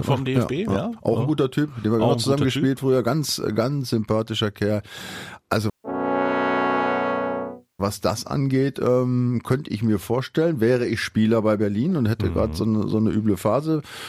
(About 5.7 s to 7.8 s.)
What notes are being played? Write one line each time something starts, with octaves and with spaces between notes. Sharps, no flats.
F#2 B2 A3 B3 C#4